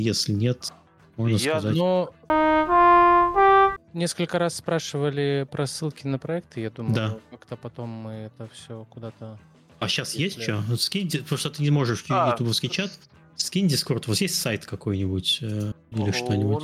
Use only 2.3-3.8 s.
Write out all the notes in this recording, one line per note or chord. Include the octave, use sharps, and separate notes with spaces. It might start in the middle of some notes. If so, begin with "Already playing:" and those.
Already playing: D#4
F4
G4